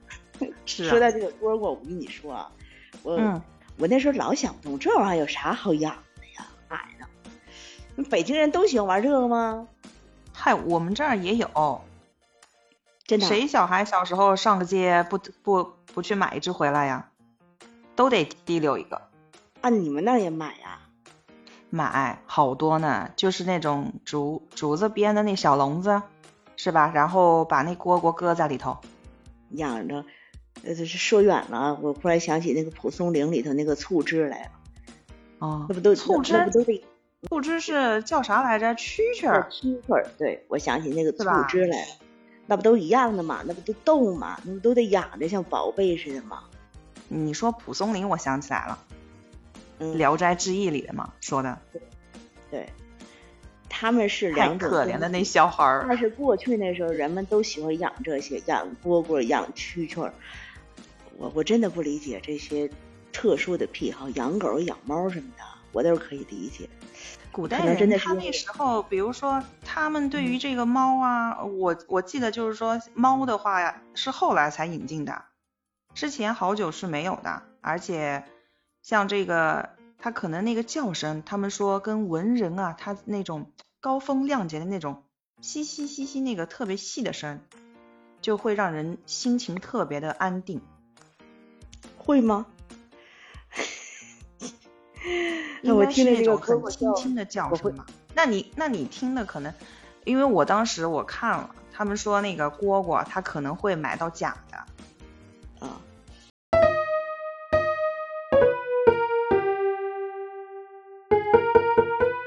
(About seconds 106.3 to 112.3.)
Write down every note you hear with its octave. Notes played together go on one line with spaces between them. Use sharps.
E5
D#5
D#5
C#5
B4
A#4
G4
G#4
A#4
A#4
A#4
B4